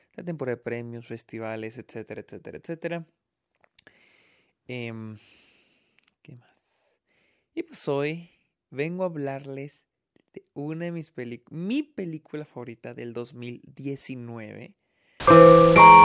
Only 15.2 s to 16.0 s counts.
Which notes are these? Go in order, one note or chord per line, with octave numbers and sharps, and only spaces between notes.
E3 C5 D6
G#3 A#5 C#6 D7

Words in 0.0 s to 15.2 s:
la temporada de premios, festivales, etcétera, etcétera, etcétera. Em, ¿Qué más? Y pues hoy vengo a hablarles de una de mis películas, mi película favorita del 2019.